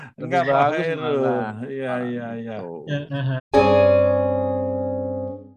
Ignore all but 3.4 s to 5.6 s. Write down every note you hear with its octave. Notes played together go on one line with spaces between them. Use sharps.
G2 C4 C#4 G#4 D5 G#5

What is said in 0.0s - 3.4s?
Enggak, lebih bagus Iya, iya, iya.